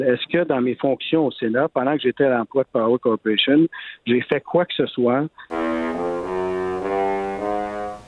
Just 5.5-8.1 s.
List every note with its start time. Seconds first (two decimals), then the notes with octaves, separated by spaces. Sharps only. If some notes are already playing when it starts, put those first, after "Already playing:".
Already playing: E2
5.93 F2
6.22 F#2
6.80 G2
7.38 G#2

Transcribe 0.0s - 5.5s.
Est-ce que dans mes fonctions au Sénat, pendant que j'étais à l'emploi de Power Corporation, j'ai fait quoi que ce soit